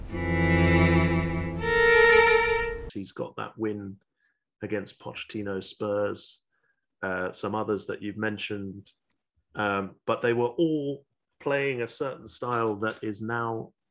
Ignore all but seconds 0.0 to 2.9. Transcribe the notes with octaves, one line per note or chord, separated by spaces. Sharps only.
F2 E3
A4 A#4